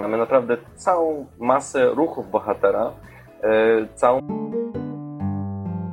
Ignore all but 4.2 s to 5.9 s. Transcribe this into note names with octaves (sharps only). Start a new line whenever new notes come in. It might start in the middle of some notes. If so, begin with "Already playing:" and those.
Already playing: D3
G#3 A3 A4
A#3 A#4
D3 B3 B4
G2
F3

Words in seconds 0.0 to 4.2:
Mamy naprawdę całą masę ruchów bohatera, całą